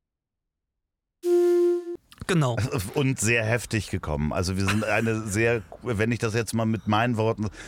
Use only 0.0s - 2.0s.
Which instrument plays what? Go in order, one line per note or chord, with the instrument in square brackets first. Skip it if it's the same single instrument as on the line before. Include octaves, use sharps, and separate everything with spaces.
[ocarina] F4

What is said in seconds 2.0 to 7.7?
Genau. Und sehr heftig gekommen. Also wir sind eine sehr, wenn ich das jetzt mal mit meinen Worten,